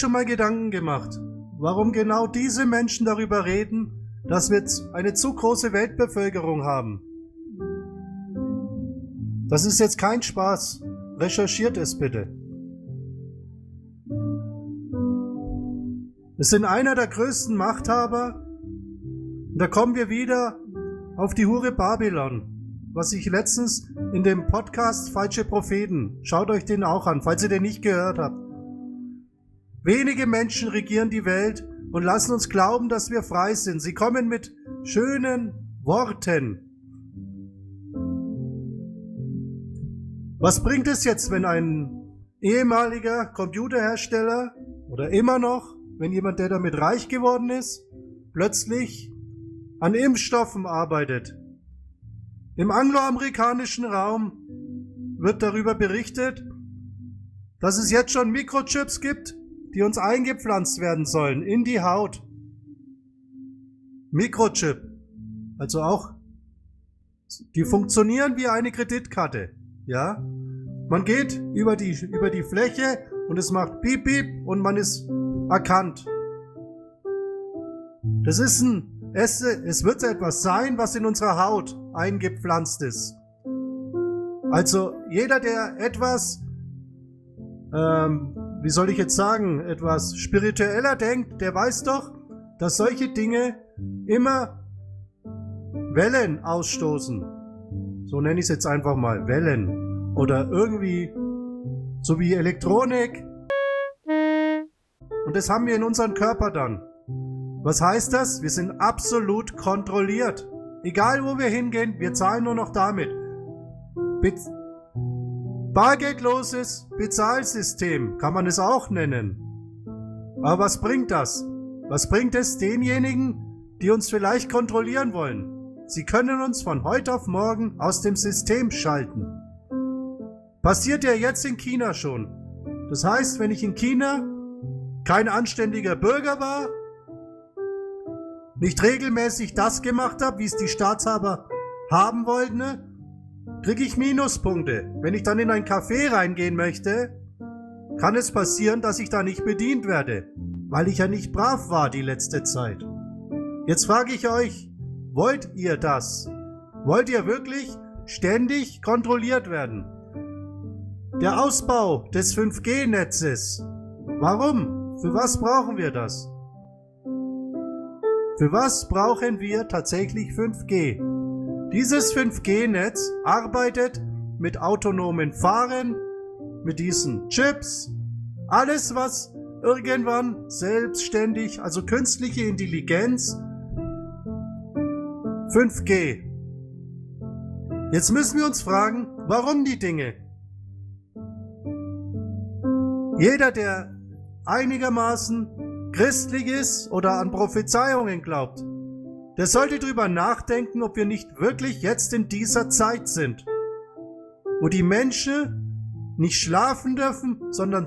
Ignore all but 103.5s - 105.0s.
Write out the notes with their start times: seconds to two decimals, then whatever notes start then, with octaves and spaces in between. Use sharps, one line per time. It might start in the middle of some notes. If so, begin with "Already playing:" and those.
Already playing: C#5
104.08 D#4